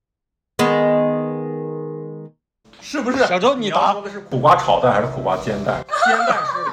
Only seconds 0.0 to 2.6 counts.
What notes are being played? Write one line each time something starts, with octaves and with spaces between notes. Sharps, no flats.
D#3 G#3 B3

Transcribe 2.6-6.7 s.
是不是小周？你答说的是苦瓜炒蛋还是苦瓜煎蛋？煎蛋是